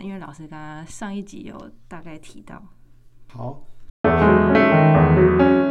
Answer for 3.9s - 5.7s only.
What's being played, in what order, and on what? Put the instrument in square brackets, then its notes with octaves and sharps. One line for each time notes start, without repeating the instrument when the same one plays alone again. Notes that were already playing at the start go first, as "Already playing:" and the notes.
[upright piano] E2 [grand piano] A3
[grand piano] G#3
[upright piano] F#3
C#4
[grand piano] A3
[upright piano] D#3
E2
F#3
C#4